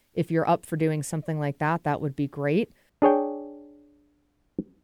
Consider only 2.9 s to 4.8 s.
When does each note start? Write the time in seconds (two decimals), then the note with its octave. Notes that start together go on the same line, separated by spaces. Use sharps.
3.02 D4 G#4 C#5 G5